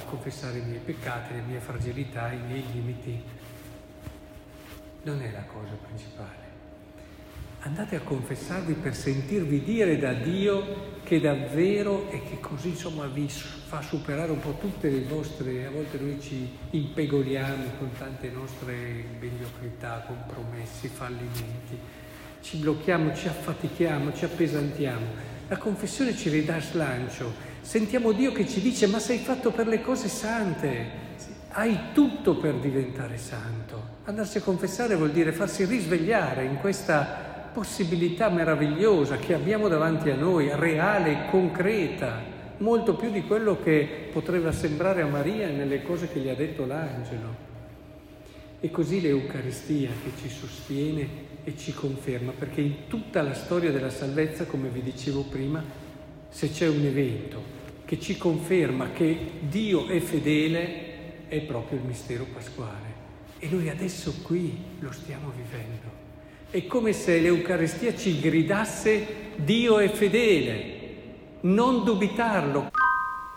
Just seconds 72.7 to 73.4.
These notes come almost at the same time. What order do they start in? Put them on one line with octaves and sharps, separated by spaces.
D#6 G6 C6 B5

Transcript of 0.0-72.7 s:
confessare i miei peccati, le mie fragilità, i miei limiti. Non è la cosa principale. Andate a confessarvi per sentirvi dire da Dio che davvero e che così insomma vi fa superare un po' tutte le vostre, a volte noi ci impegoliamo con tante nostre mediocrità, compromessi, fallimenti, ci blocchiamo, ci affatichiamo, ci appesantiamo. La confessione ci ridà slancio, sentiamo Dio che ci dice ma sei fatto per le cose sante, hai tutto per diventare santo. Andarsi a confessare vuol dire farsi risvegliare in questa possibilità meravigliosa che abbiamo davanti a noi, reale, concreta molto più di quello che potrebbe sembrare a Maria nelle cose che gli ha detto l'angelo. E così l'Eucaristia che ci sostiene e ci conferma, perché in tutta la storia della salvezza, come vi dicevo prima, se c'è un evento che ci conferma che Dio è fedele, è proprio il mistero pasquale. E noi adesso qui lo stiamo vivendo. È come se l'Eucaristia ci gridasse Dio è fedele, non dubitarlo.